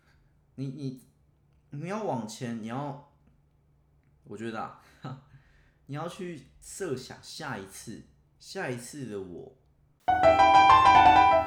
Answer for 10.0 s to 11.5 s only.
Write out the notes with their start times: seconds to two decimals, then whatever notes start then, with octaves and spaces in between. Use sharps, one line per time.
10.08 F#5
10.23 E5 G5
10.39 G5 B5
10.54 G5 B5
10.69 A5 C6
10.85 G5 B5
10.95 F#5 A5
11.05 F#5 A5
11.16 G5 B5
11.31 E5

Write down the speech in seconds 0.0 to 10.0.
你你你要往前，你要。我觉得啊，你要去设想下一次，下一次的我